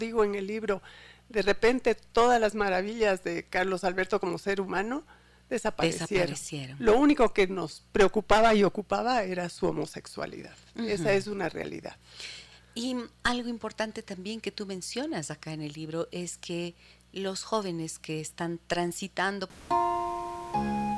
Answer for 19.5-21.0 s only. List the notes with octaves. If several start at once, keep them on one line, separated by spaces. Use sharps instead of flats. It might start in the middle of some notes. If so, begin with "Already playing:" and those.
F4 A#5
C#2 G#5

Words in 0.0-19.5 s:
digo en el libro, de repente todas las maravillas de Carlos Alberto como ser humano desaparecieron. Lo único que nos preocupaba y ocupaba era su homosexualidad. Esa es una realidad. Y algo importante también que tú mencionas acá en el libro es que los jóvenes que están transitando